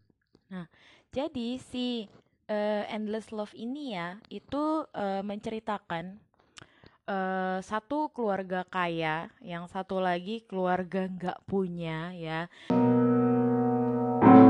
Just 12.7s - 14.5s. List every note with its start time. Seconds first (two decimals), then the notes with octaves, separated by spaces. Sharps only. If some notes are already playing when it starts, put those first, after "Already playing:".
Already playing: B2 F#3 A#3
14.22 A2 F#3 A3 C4